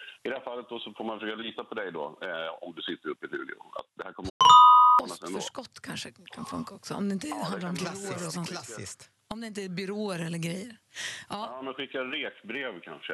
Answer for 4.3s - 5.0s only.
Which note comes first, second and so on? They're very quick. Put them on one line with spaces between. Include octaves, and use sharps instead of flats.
C6 B5 D#6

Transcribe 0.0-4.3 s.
I det här fallet då så får man försöka lita på dig då, eh, om du sitter uppe i Luleå. Att det här kommer.